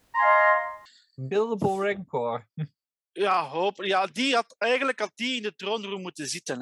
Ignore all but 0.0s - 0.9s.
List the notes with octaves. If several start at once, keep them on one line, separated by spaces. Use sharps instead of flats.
D#5 F5 G#5 A#5 C6